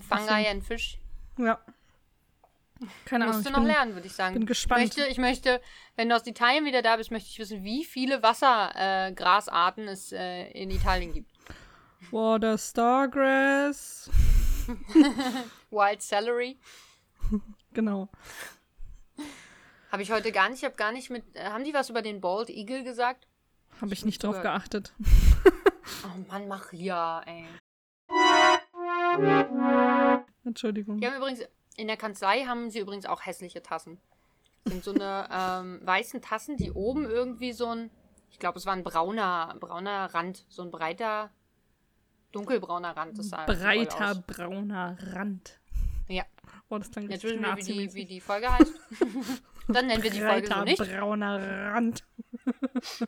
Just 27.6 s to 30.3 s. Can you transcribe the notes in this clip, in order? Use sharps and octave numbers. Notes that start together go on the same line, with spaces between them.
D#4 F4 F#4 B5
F4
D#3 C#4 G4 G#4
B3 C#4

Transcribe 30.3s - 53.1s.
Entschuldigung. Die haben übrigens, in der Kanzlei haben sie übrigens auch hässliche Tassen. Das sind so eine ähm, weißen Tassen, die oben irgendwie so ein, ich glaube, es war ein brauner, brauner Rand, so ein breiter, dunkelbrauner Rand. Das sah Breiter brauner Rand. Ja, Oh, das dann jetzt wissen wir, wie die, wie die Folge heißt. Dann nennen wir die Folge so Breiter nicht. brauner Rand.